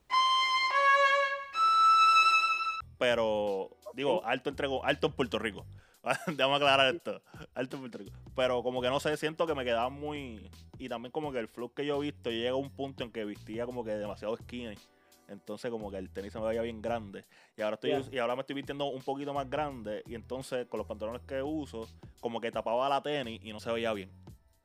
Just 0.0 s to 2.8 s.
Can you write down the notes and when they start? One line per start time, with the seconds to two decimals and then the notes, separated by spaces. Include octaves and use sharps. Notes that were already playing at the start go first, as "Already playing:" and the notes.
0.11 C6
0.73 C#5
1.55 E6